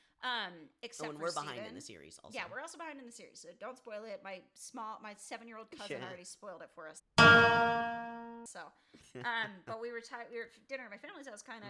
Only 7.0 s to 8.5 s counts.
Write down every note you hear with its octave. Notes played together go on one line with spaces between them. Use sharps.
A#3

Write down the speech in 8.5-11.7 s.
So, um, but we were ti we were at dinner at my family's house, kind of,